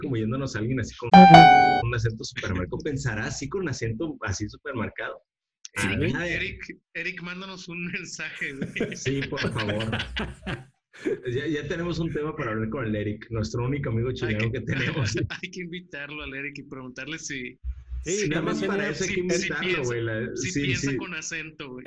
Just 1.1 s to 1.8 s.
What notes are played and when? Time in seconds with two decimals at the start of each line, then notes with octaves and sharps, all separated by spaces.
1.13 F#3 G5
1.29 E3 F#5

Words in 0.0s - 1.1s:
como yéndonos a alguien así con